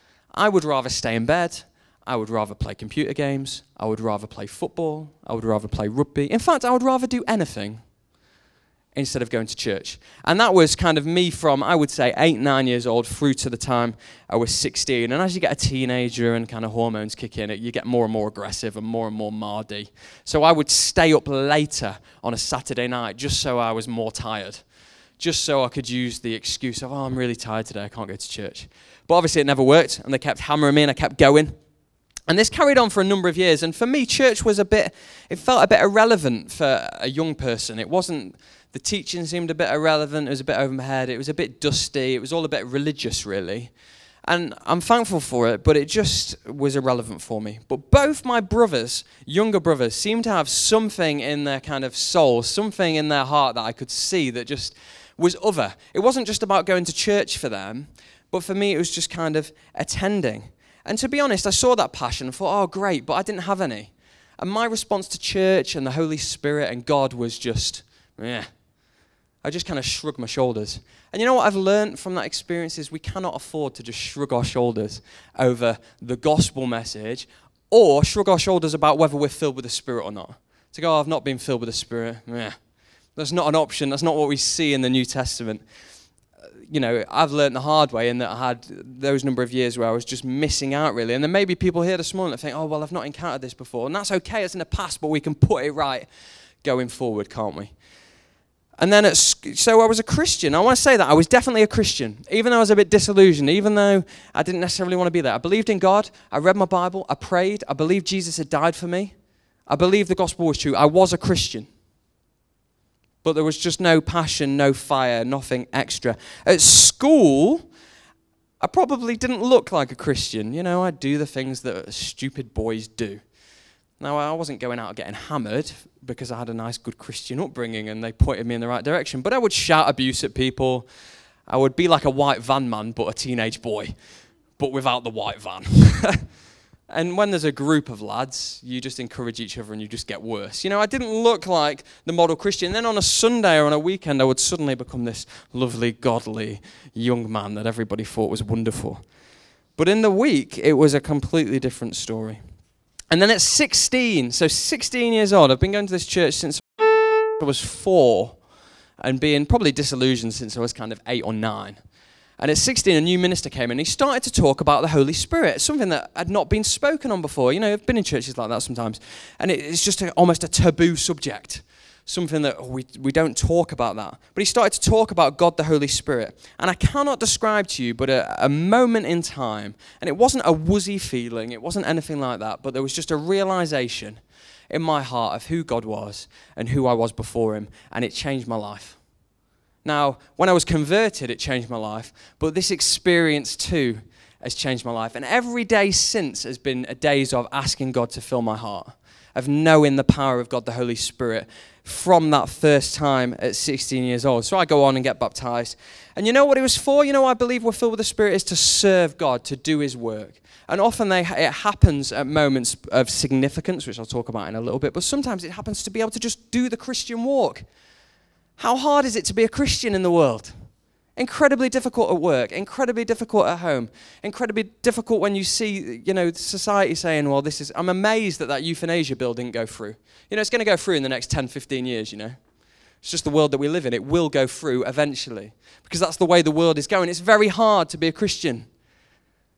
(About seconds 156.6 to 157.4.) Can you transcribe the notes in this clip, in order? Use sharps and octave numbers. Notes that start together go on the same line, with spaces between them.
A4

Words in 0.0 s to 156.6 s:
I would rather stay in bed. I would rather play computer games. I would rather play football. I would rather play rugby. In fact, I would rather do anything instead of going to church. And that was kind of me from, I would say, eight, nine years old through to the time I was 16. And as you get a teenager and kind of hormones kick in, you get more and more aggressive and more and more mardy. So I would stay up later on a Saturday night just so I was more tired. Just so I could use the excuse of, oh, I'm really tired today, I can't go to church. But obviously it never worked, and they kept hammering me, and I kept going. And this carried on for a number of years. And for me, church was a bit, it felt a bit irrelevant for a young person. It wasn't the teaching seemed a bit irrelevant. It was a bit over my head. It was a bit dusty. It was all a bit religious, really. And I'm thankful for it, but it just was irrelevant for me. But both my brothers, younger brothers, seemed to have something in their kind of soul, something in their heart that I could see that just was other. It wasn't just about going to church for them, but for me, it was just kind of attending. And to be honest, I saw that passion and thought, oh, great, but I didn't have any. And my response to church and the Holy Spirit and God was just, yeah, I just kind of shrug my shoulders. And you know what I've learned from that experience is we cannot afford to just shrug our shoulders over the gospel message or shrug our shoulders about whether we're filled with the Spirit or not. To go, oh, I've not been filled with the Spirit. Yeah. That's not an option. That's not what we see in the New Testament. You know, I've learned the hard way in that I had those number of years where I was just missing out, really. And there may be people here this morning that think, oh, well, I've not encountered this before. And that's okay, it's in the past, but we can put it right going forward, can't we? And then, at, so I was a Christian. I want to say that I was definitely a Christian, even though I was a bit disillusioned, even though I didn't necessarily want to be there. I believed in God. I read my Bible. I prayed. I believed Jesus had died for me. I believed the gospel was true. I was a Christian. But there was just no passion, no fire, nothing extra. At school, I probably didn't look like a Christian. You know, I'd do the things that stupid boys do. Now, I wasn't going out getting hammered because I had a nice, good Christian upbringing and they pointed me in the right direction, but I would shout abuse at people. I would be like a white van man, but a teenage boy, but without the white van. and when there's a group of lads, you just encourage each other and you just get worse. You know, I didn't look like the model Christian. Then on a Sunday or on a weekend, I would suddenly become this lovely, godly young man that everybody thought was wonderful. But in the week, it was a completely different story. And then at 16, so 16 years old, I've been going to this church since